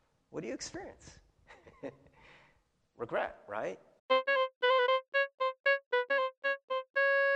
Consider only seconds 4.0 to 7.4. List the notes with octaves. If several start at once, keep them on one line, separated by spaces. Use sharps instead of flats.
C5
C#5
C5
B4
C5
B4
C5
C#5
C5
C#5
B4
C#5
C5
C#5
C5
C#5